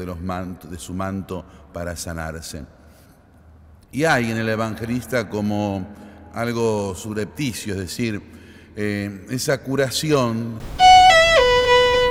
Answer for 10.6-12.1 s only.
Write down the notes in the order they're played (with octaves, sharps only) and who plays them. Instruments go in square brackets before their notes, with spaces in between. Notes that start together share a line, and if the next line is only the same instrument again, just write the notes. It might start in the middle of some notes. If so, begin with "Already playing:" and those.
[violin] F#5
E5
B4
B4